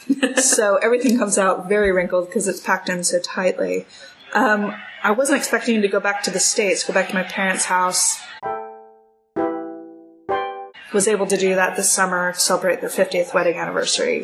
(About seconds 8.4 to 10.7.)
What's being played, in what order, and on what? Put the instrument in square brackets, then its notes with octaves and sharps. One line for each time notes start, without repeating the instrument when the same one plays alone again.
[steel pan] A4 E5 G5 B5
E4 G4 B4
G4 B4 D5 G5 C6